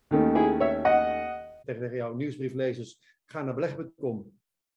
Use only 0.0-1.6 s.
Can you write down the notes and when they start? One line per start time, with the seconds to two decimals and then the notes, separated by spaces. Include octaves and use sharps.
0.11 D#2 D#3 A3 C#4
0.35 E4 G#4
0.60 C#5 E5
0.85 D#5 F#5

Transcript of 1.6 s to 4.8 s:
tegen jouw nieuwsbrieflezers, ga naar beleggen.com.